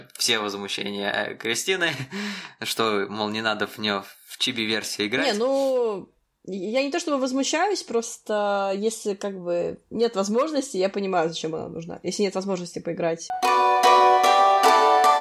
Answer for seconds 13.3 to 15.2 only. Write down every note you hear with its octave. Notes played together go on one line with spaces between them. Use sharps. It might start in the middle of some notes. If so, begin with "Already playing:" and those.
Already playing: F#5
F#4 B4 D5
F#4 B4 D5 E5
G4 D5 E5
E4 A4 D5 F#5
A4 D5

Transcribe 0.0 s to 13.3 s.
все возмущения Кристины, что, мол, не надо в нее в чиби-версии играть. Не, ну, я не то чтобы возмущаюсь, просто если как бы нет возможности, я понимаю, зачем она нужна. Если нет возможности поиграть